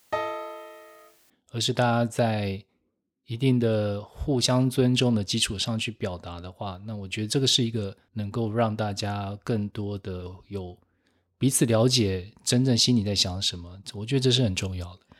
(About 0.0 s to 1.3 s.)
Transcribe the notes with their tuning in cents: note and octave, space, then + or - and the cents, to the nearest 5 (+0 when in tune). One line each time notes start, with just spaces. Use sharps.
E4 +45 A4 +0 D#5 +0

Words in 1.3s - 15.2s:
而是大家在一定的互相尊重的基础上去表达的话，那我觉得这个是一个能够让大家更多的有彼此了解真正心里在想什么，我觉得这是很重要的。